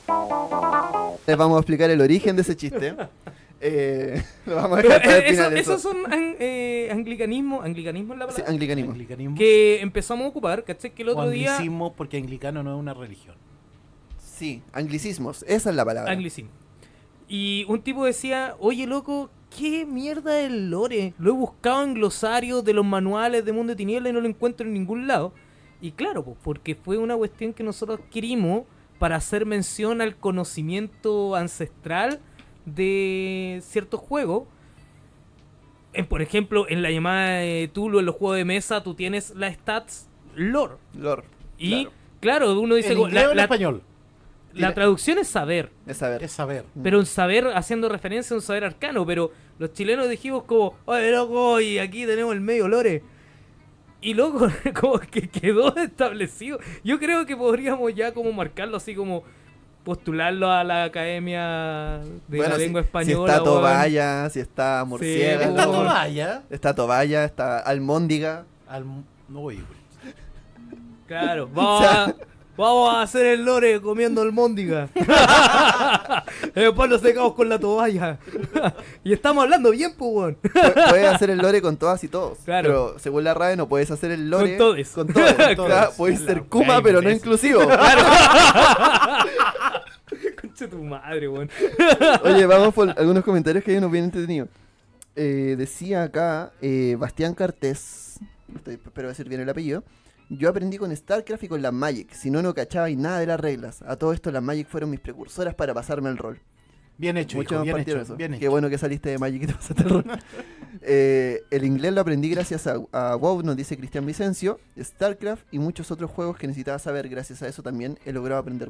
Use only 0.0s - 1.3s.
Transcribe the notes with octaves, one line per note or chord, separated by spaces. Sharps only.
G#2 E4
E3 D4
F2 D4
E4
E3 D4
F4
F2 G#4